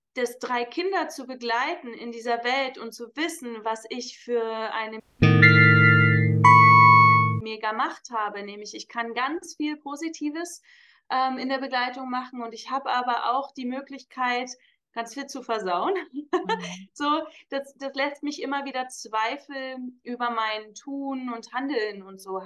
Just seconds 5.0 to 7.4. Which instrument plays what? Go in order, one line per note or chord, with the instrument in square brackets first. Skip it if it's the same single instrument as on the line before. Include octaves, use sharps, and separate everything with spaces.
[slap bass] A2 D#3 [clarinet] B3
[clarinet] F6 [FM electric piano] A6 B6 C7
[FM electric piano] B5 [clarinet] C#6